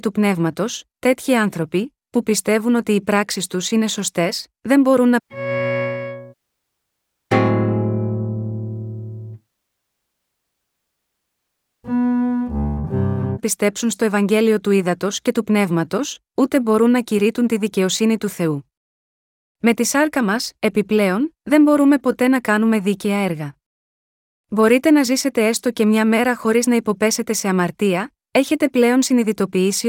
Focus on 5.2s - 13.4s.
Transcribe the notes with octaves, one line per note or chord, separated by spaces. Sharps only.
B2 C#5
A2 F#3 G#3 C4 F#4 G#4
B3
D2
G2 C3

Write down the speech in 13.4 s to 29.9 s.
πιστέψουν στο Ευαγγέλιο του ύδατο και του πνεύματος, ούτε μπορούν να κηρύττουν τη δικαιοσύνη του Θεού. Με τη σάρκα μας, επιπλέον, δεν μπορούμε ποτέ να κάνουμε δίκαια έργα. Μπορείτε να ζήσετε έστω και μια μέρα χωρίς να υποπέσετε σε αμαρτία, έχετε πλέον συνειδητοποιήσει